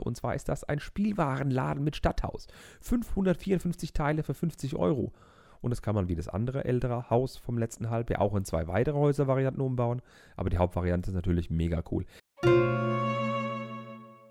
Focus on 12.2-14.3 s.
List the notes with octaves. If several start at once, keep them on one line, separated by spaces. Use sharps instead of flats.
B2 A3 D4 F4 C5 C#5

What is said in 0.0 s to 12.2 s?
Und zwar ist das ein Spielwarenladen mit Stadthaus. 554 Teile für 50 Euro. Und das kann man wie das andere ältere Haus vom letzten Halbjahr auch in zwei weitere Häuservarianten umbauen. Aber die Hauptvariante ist natürlich mega cool.